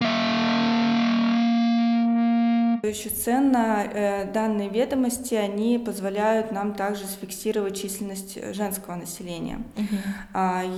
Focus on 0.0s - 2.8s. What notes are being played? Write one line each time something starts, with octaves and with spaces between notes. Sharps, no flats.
A#3 E5